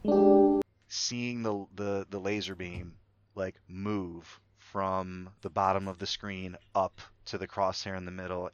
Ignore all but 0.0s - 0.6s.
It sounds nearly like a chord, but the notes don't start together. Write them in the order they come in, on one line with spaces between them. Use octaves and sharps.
G#3 D4 G4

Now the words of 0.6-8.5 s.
seeing the, the the laser beam like move from the bottom of the screen up to the crosshair in the middle,